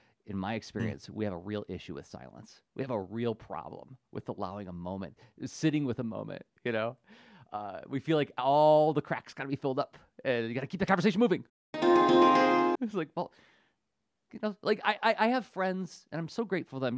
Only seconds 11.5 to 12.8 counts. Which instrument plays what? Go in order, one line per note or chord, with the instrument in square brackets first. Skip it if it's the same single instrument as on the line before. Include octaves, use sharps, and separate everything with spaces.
[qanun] D#4
C4 F4
D#4 G#4
C4 F4
A#4 D#5
G#4 C5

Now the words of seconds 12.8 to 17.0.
It's like, well, you know, like I, I I have friends, and I'm so grateful for them.